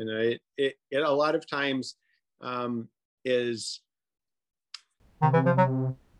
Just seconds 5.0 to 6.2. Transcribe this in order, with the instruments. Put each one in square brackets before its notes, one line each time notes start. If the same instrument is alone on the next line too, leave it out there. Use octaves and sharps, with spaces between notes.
[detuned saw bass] C3 [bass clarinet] D#3
[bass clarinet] E3
F3
F#3